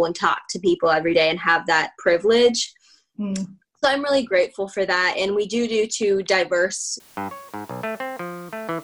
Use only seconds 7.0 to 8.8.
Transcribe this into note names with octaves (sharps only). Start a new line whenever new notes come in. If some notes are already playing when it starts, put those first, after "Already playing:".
G2
C#5
G#2
B1
A3
C4
F3
A3
E3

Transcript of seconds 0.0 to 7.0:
and talk to people every day and have that privilege. Mm. So I'm really grateful for that. And we do do two diverse